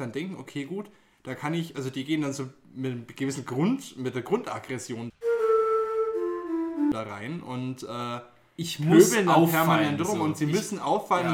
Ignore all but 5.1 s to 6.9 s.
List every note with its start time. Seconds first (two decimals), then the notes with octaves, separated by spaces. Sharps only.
5.23 A#4
5.38 A4
6.14 F4
6.46 E4
6.76 D4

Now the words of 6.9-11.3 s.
da rein und äh, Ich muss pöbeln dann auffallen. permanent rum so. und sie Ich- müssen auffallen ja.